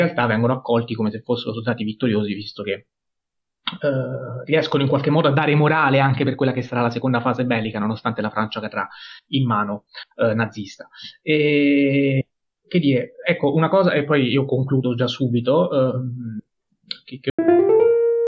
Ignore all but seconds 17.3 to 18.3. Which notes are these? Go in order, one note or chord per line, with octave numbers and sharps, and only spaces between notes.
E4
F4
G4
A4
A#4